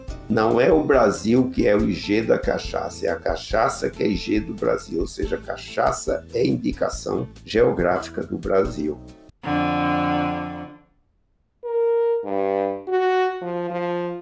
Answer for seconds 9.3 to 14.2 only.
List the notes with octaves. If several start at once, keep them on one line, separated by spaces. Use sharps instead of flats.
F2 D3
A#4
G2
F#4
F3
F3